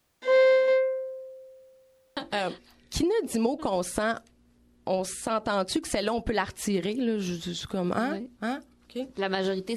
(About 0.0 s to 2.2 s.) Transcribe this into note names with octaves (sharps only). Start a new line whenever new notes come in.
C5